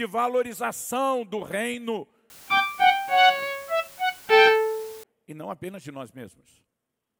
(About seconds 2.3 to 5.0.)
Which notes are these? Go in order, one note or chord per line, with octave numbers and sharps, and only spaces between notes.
G5 D6
F#5 G5
C#5 F#5
E5
F#5
A4 G5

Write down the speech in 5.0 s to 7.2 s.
e não apenas de nós mesmos.